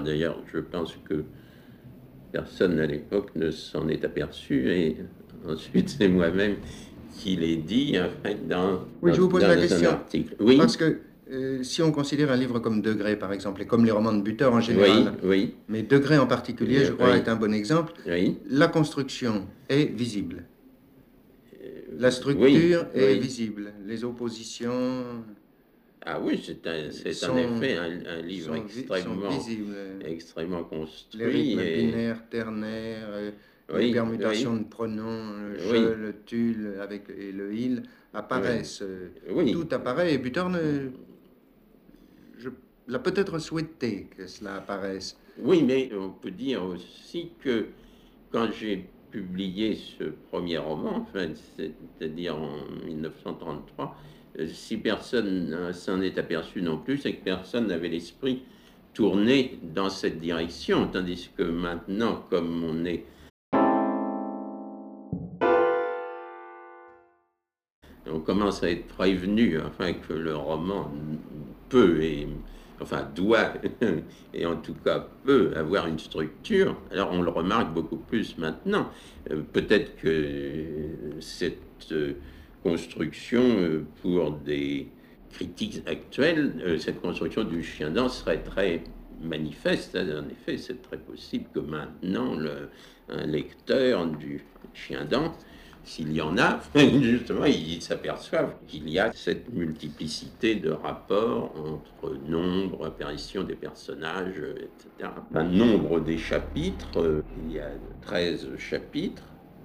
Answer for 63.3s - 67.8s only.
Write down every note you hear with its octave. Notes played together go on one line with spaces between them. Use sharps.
G#3 C4 C#4 E4 G4 A4
F4 G4 A4 B4